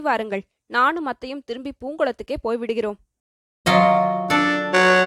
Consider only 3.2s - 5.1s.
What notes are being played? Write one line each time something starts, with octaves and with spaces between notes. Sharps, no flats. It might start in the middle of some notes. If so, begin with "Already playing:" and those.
F#3 F4 D#5
D4 A4 D5
F#3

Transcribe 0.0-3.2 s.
வாருங்கள். நானும் அத்தையும் திரும்பி பூங்குளத்துக்கே போய்விடுகிறோம்